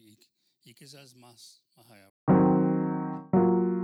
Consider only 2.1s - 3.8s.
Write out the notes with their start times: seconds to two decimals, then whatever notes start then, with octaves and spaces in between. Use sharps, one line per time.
2.28 D#3 F#3 C4
3.33 F#3 A#3 F4